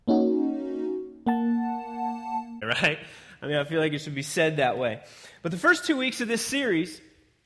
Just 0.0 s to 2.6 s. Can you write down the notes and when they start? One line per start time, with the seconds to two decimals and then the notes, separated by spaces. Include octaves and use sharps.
0.08 A#3 C#4 D#4 F#4
1.27 A#3 F#5 A5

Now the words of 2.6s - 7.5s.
right? I mean, I feel like it should be said that way. But the first two weeks of this series,